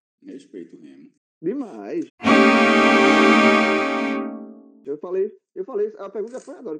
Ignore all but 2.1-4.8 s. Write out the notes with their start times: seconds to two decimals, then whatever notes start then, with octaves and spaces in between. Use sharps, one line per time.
2.22 A3 A#3 C#4 D#4 G4